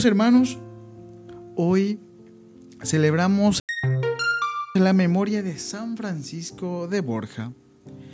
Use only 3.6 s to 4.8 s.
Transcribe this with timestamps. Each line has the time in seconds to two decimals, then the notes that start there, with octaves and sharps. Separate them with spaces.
3.69 A#6
3.83 C3
4.03 A#4
4.19 F6
4.42 D6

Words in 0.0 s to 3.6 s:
hermanos, hoy celebramos